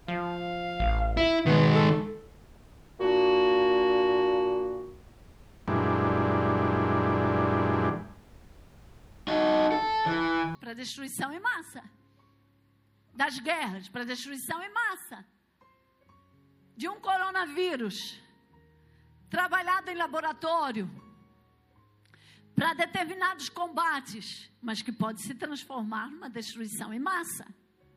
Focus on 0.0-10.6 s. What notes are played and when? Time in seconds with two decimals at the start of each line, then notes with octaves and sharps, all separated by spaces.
0.08 F3 F5
0.80 A1
1.17 E4
1.46 B2 D#3 G#3 B3
1.75 A4
3.00 A#2 A#3 D4 F#4
5.68 F#2 A#2 E3 G3 G#3 D4
9.28 D#4 F#4
9.72 A4
10.06 E3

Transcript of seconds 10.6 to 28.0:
Para destruição em massa. Das guerras, para destruição em massa. De um coronavírus trabalhado em laboratório para determinados combates, mas que pode se transformar numa destruição em massa.